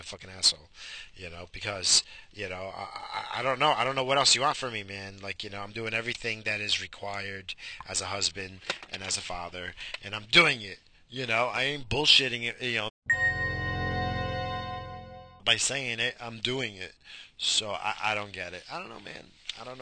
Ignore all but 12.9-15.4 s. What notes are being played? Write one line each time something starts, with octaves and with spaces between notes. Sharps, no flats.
F1 A2 C5 F#5 A#6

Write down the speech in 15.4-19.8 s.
by saying it. I'm doing it. So I, I don't get it. I don't know, man. I don't